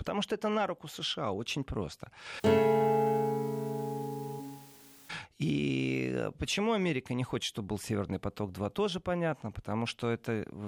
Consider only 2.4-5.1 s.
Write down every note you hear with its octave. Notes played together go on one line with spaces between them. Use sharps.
C#3 A3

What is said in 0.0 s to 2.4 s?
потому что это на руку США, очень просто.